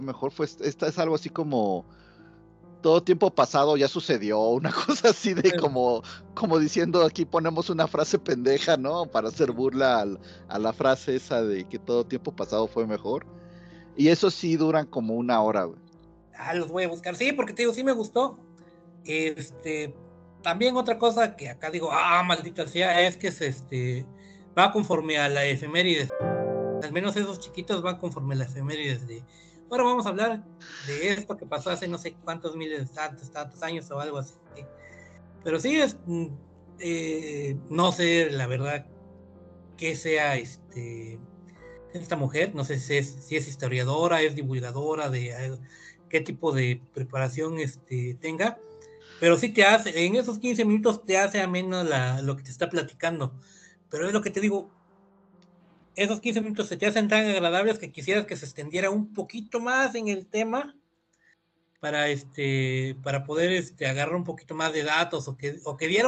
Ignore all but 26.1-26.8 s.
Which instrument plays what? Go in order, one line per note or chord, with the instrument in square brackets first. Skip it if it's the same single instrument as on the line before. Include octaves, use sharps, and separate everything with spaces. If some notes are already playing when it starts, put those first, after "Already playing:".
Already playing: [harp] C5 D5
A2 F3 G4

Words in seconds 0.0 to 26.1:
mejor. Fue, esta es algo así como todo tiempo pasado ya sucedió, una cosa así de como, como diciendo aquí ponemos una frase pendeja, ¿no? Para hacer burla al- a la frase esa de que todo tiempo pasado fue mejor. Y eso sí duran como una hora, güey. Ah, los voy a buscar. Sí, porque te digo, sí me gustó. Este, también otra cosa que acá digo, ah, maldita sea, es que se, este, va conforme a la efemérides.